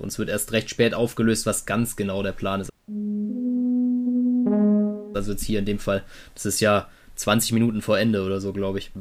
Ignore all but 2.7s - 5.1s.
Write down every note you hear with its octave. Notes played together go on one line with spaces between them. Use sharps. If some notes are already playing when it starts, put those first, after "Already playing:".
G#3
B3
B3
G#3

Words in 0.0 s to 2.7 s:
Und es wird erst recht spät aufgelöst, was ganz genau der Plan ist.